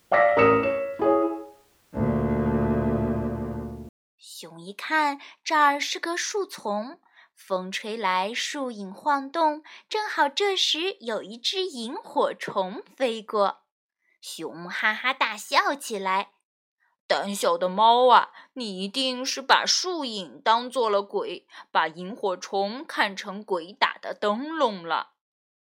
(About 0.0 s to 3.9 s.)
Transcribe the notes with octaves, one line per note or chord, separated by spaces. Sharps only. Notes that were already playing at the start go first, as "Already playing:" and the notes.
D5 F5 D6 E6 A#6 B6
A1 A#4 D#6 E6 C#7 E7
C#5 E7
E4 G#4 C#5
D2 A#2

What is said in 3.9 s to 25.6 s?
熊一看，这儿是个树丛，风吹来，树影晃动。正好这时有一只萤火虫飞过，熊哈哈大笑起来：“胆小的猫啊，你一定是把树影当做了鬼，把萤火虫看成鬼打的灯笼了。”